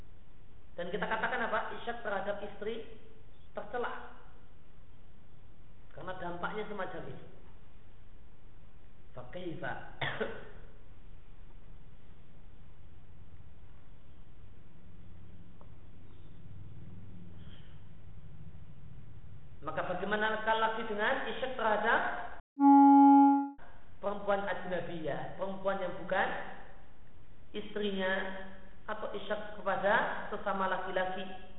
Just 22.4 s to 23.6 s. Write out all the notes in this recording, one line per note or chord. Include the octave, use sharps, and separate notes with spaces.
C#4